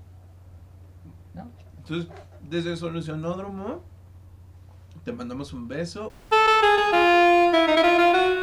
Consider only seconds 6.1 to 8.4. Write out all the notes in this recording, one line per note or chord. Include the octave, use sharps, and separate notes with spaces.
A4
A4
G#4
G#4
F4
E4
D#4
E4
F4
F4
F#4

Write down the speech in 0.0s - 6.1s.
¿no? Entonces, desde Solucionódromo, te mandamos un beso,